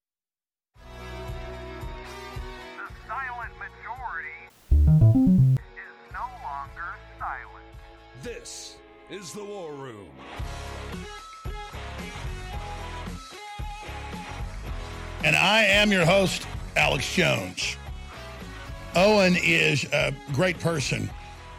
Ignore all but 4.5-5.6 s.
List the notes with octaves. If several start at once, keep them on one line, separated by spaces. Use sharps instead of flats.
D2
D#3
A2
C4
F#3
C3